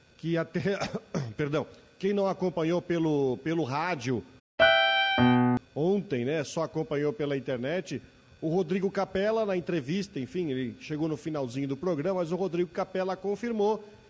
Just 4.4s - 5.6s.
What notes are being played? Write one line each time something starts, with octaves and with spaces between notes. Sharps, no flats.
E5 G5 F#6
B2